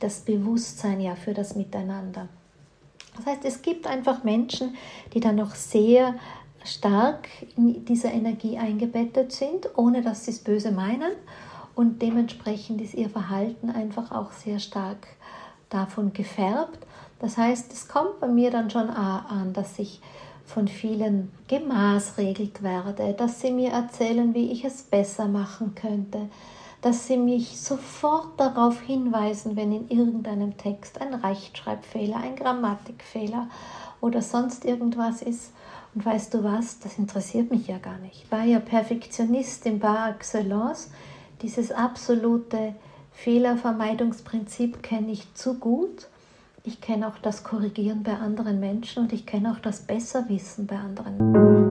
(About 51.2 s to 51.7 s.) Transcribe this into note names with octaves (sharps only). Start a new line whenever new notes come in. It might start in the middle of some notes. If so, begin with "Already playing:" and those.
Already playing: A2
F#3 G#3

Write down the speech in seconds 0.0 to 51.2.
das Bewusstsein ja für das Miteinander. Das heißt, es gibt einfach Menschen, die dann noch sehr stark in dieser Energie eingebettet sind, ohne dass sie es böse meinen. Und dementsprechend ist ihr Verhalten einfach auch sehr stark davon gefärbt. Das heißt, es kommt bei mir dann schon an, dass ich von vielen gemaßregelt werde, dass sie mir erzählen, wie ich es besser machen könnte, dass sie mich sofort darauf hinweisen, wenn in irgendeinem Text ein Rechtschreibfehler, ein Grammatikfehler oder sonst irgendwas ist. Und weißt du was, das interessiert mich ja gar nicht. Ich war ja Perfektionistin par excellence. Dieses absolute Fehlervermeidungsprinzip kenne ich zu gut. Ich kenne auch das Korrigieren bei anderen Menschen und ich kenne auch das Besserwissen bei anderen